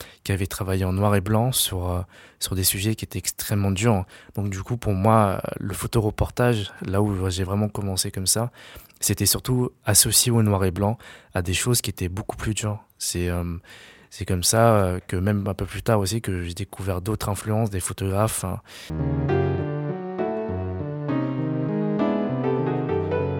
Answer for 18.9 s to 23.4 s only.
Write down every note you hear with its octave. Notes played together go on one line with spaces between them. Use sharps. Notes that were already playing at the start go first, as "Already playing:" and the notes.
Already playing: D#2
C#3
F#2 F4 G4
D3
F#3
A3 E4 F#4
F#2
D3
C3 C#4 D#4
D#3
G#3
B3 D4 E4
C3
G4 A4
D#3
F#4 G#4
F#2 G4 A4
A4 B4
C#3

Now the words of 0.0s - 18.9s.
qui avaient travaillé en noir et blanc sur, sur des sujets qui étaient extrêmement durs. Donc du coup, pour moi, le photoreportage, là où j'ai vraiment commencé comme ça, c'était surtout associé au noir et blanc à des choses qui étaient beaucoup plus dures. C'est euh, c'est comme ça euh, que même un peu plus tard aussi que j'ai découvert d'autres influences, des photographes hein,